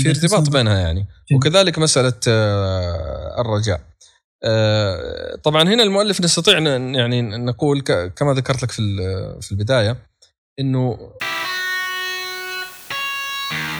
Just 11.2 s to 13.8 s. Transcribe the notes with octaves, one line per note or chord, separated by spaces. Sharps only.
E4 G4
F#4
C#5
D#2